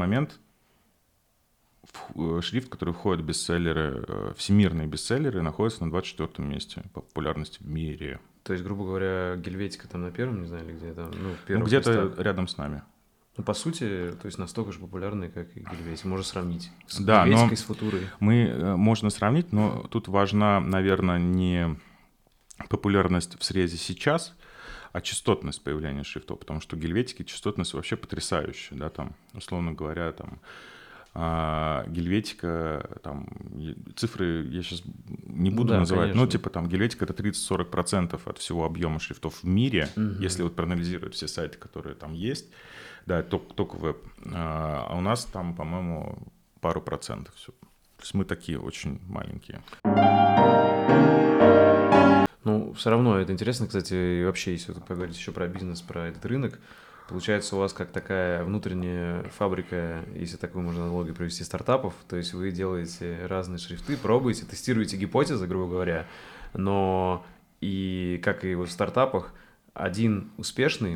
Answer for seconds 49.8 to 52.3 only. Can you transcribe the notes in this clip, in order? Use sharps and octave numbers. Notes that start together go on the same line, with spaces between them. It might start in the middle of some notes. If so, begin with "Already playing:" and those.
G#2 G3 C#4
F5
G5
C3 G3 A#3 D#4 A#5
C3 D#3 A#3 C#4
G2 G3 A#3 D#4
G2 G3 C#4 G#5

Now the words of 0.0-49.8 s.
момент э, шрифт, который входит в бестселлеры, э, всемирные бестселлеры, находится на 24 месте по популярности в мире. То есть, грубо говоря, Гельветика там на первом, не знаю, или где там, ну, ну, где-то местах. рядом с нами. Ну, по сути, то есть настолько же популярные, как и Гельветика. Можно сравнить с Да, Гельветикой, но с Футурой. Мы, э, можно сравнить, но тут важна, наверное, не популярность в срезе сейчас, а частотность появления шрифтов, потому что гельветики частотность вообще потрясающая, да, там, условно говоря, там, а, гельветика, там, цифры я сейчас не буду Да, называть, конечно. но типа там гельветика это 30-40% от всего объема шрифтов в мире, если вот проанализировать все сайты, которые там есть, да, только, только веб, а а у нас там, по-моему, пару процентов все. То есть мы такие очень маленькие.